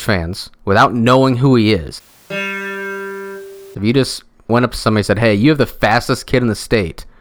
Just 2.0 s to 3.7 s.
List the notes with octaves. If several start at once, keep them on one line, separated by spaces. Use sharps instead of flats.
G3